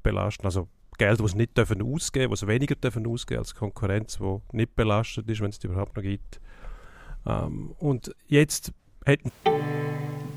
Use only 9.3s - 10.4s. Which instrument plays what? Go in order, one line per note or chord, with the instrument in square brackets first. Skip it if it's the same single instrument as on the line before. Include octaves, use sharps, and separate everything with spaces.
[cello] B2 D3 [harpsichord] G4 A4